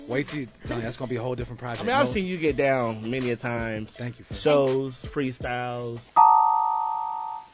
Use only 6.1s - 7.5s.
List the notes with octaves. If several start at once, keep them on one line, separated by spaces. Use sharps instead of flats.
F#5 A5 A#5 D6 D#6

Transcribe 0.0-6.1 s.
Wait till you tell you, that's gonna be a whole different project. I mean, I've No- seen you get down many a times. Thank you. For Shows, freestyles.